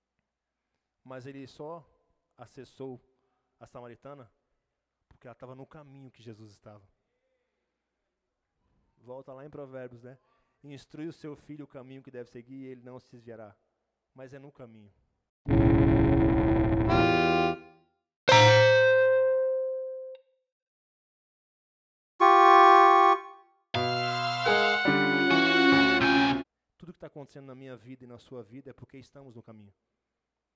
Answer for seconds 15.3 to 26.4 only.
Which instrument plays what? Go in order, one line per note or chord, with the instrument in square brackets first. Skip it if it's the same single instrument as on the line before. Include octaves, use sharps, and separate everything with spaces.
[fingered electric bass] D1 B1 [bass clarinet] A2 [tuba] C#3
[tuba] E2 [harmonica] F4 G4
[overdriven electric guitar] C5 A#5
[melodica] F4 G4 C#6
[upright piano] B2 [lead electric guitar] F5 [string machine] C6 E6 F6
[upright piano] G#3 G#4 A#4 [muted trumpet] F#5
[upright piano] D3 G3 [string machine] C#4 F4
[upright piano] E3 [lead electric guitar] F#4
[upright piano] D2
[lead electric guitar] C3 G#5 [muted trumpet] G5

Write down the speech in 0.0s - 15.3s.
Mas ele só acessou a samaritana porque ela estava no caminho que Jesus estava. Volta lá em Provérbios, né? Instrui o seu filho o caminho que deve seguir e ele não se desviará. Mas é no caminho.